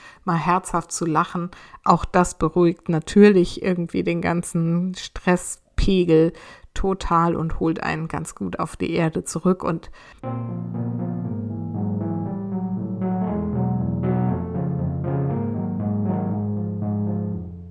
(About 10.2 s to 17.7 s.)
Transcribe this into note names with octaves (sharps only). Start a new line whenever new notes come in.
A#2 C4
F3
A#2 B3
F3
G#2 A#3
E3
G#2 F#3
E3
A2 G3
F#3
A2
F#3
A3
E2 G#3
B2 F#3
E2
B2 F#3
F2 A3
C#3 F3
F2
C#3 F3
G#2 A#3
D#3 F#3
G#2
D#3 F#3
G#2
F3
G#2
F3
F2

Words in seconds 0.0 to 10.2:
mal herzhaft zu lachen. Auch das beruhigt natürlich irgendwie den ganzen Stresspegel total und holt einen ganz gut auf die Erde zurück und